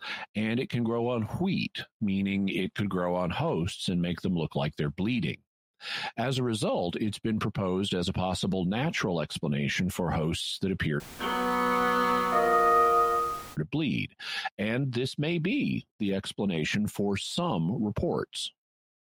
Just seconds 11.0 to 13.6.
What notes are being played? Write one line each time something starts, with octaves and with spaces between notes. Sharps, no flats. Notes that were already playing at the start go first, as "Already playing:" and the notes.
F#3 B3
F4 A#4 D#5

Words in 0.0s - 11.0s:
and it can grow on wheat, meaning it could grow on hosts and make them look like they're bleeding. As a result, it's been proposed as a possible natural explanation for hosts that appear